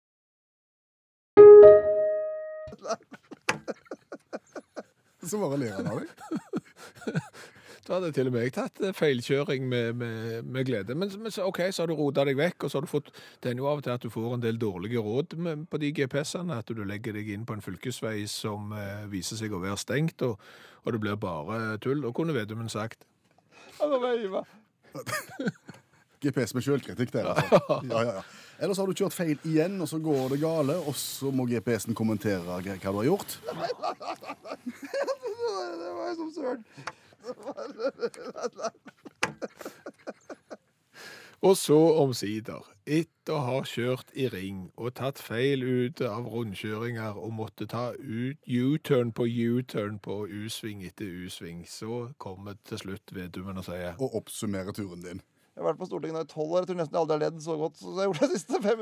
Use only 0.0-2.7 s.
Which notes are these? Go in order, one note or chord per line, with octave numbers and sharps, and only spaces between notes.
G#4
D#5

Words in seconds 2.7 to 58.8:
Så bare ler han av deg. Da hadde til og med jeg tatt eh, feilkjøring med, med, med glede. Men, men ok, så har du rota deg vekk, og så har du fått Det er jo av og til at du får en del dårlige råd med, på de GPS-ene. At du legger deg inn på en fylkesvei som eh, viser seg å være stengt, og, og det blir bare tull. Og kunne Vedumen sagt. GPS med sjølkritikk der, altså. Ja, ja, ja. Eller så har du kjørt feil igjen, og så går det gale, og så må GPS-en kommentere hva hva du har gjort. Det var som søren. Og så omsider, etter å ha kjørt i ring og tatt feil ut av rundkjøringer og måtte ta U-turn på U-turn på U-sving etter U-sving, så kommer til slutt Vedumen og sier Og oppsummere turen din. Jeg har vært på Stortinget nå i tolv år. Jeg tror nesten jeg aldri har ledd så godt som jeg gjorde de siste fem